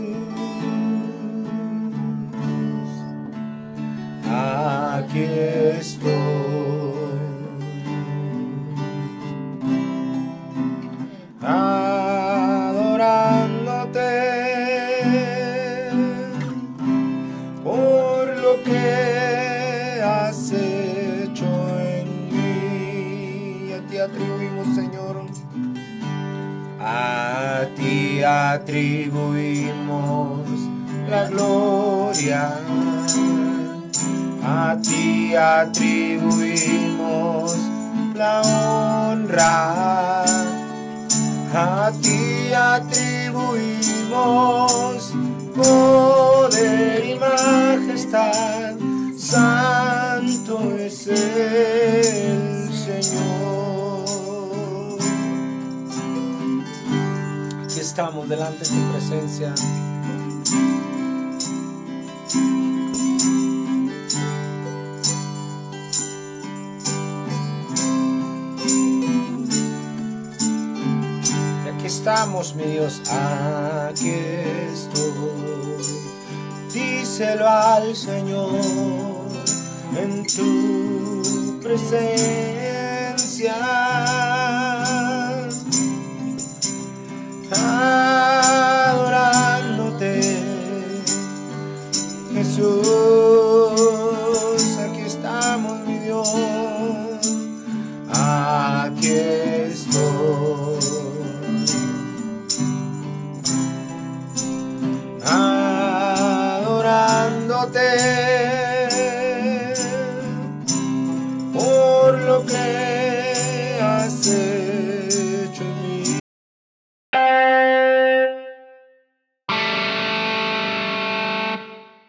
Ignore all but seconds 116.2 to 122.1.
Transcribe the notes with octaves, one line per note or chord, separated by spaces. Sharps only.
C5 G5
G3 A3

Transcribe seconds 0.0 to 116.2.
Atribuimos la gloria, a ti atribuimos la honra, a ti atribuimos poder y majestad, santo es el Señor. Estamos delante de tu presencia. Y aquí estamos, mi Dios, aquí estoy. Díselo al Señor en tu presencia adorándote. Jesús, aquí estamos, mi Dios, aquí estoy. Adorándote por lo que